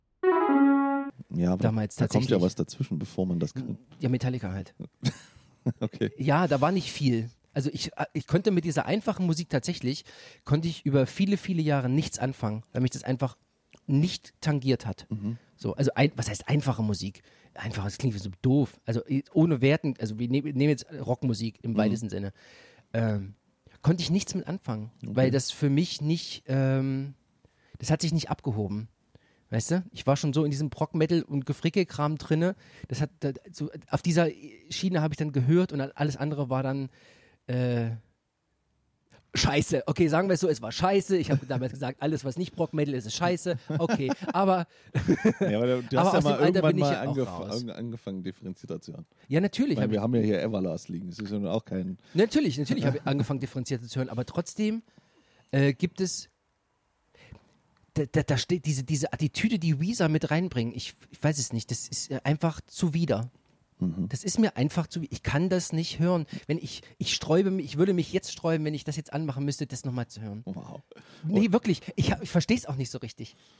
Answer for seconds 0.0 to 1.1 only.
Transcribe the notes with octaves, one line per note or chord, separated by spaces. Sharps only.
F#4
E4
G#4
C#4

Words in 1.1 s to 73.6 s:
ja, aber damals da kommt ja was dazwischen, bevor man das kann. Ja, Metallica halt. Okay. Ja, da war nicht viel. Also ich, ich konnte mit dieser einfachen Musik tatsächlich, konnte ich über viele, viele Jahre nichts anfangen, weil mich das einfach nicht tangiert hat. So, also ein, was heißt einfache Musik? Einfach, das klingt so doof. Also ohne Werten, also wir nehmen, nehmen jetzt Rockmusik im weitesten Sinne. Ähm, konnte ich nichts mit anfangen, weil das für mich nicht, ähm, das hat sich nicht abgehoben. Weißt du? Ich war schon so in diesem Proc-Metal und Gefrickelkram drinne. Das hat da- so, auf dieser Schiene habe ich dann gehört und alles andere war dann äh, Scheiße. Okay, sagen wir es so, es war Scheiße. Ich habe damals gesagt, alles was nicht Proc-Metal ist, ist Scheiße. Okay, aber Ja, aber du, du Aber hast ja mal irgendwann bin ich mal angef angefangen, differenziert zu hören. ja natürlich. Ich meine, hab wir haben ja hier Everlast liegen. Das ist ja auch kein. natürlich, natürlich habe ich angefangen differenziert zu hören, aber trotzdem äh, gibt es da, da, da steht diese, diese Attitüde, die Weezer mit reinbringen. Ich, ich weiß es nicht. Das ist einfach zuwider. Das ist mir einfach zu. Ich kann das nicht hören. Wenn ich, ich sträube mich, ich würde mich jetzt sträuben, wenn ich das jetzt anmachen müsste, das nochmal zu hören. Wow. Nee, wirklich. Ich, ich verstehe es auch nicht so richtig.